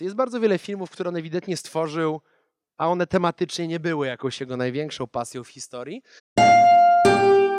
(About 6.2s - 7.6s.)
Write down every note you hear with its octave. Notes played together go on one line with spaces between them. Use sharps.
F5
G4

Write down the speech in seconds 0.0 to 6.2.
Jest bardzo wiele filmów, które on ewidentnie stworzył, a one tematycznie nie były jakąś jego największą pasją w historii,